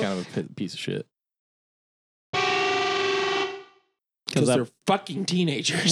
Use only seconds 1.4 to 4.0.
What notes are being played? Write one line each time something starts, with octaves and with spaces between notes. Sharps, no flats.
F#4 G4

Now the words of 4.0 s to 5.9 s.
Because they're fucking teenagers.